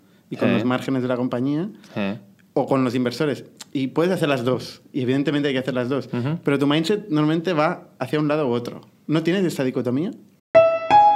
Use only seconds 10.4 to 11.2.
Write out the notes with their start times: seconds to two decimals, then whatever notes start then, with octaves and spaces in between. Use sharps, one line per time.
10.55 E5
10.91 G#5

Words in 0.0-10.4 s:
y con Eh. los márgenes de la compañía Eh, o con los inversores. Y puedes hacer las dos. Y evidentemente hay que hacer las dos. Ujú. Pero tu mindset normalmente va hacia un lado u otro. ¿No tienes esta dicotomía?